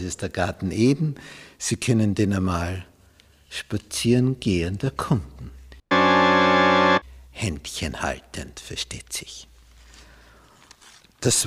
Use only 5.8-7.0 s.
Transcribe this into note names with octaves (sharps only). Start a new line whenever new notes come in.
F#2 C#4 D4 C5 G#5 A5